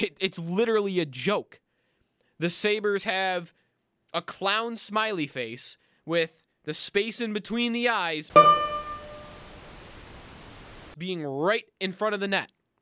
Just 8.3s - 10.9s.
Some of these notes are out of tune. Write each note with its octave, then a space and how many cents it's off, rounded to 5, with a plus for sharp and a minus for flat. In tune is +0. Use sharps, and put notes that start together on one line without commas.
D5 +30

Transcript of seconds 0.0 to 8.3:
it, it's literally a joke. The Sabres have a clown smiley face with the space in between the eyes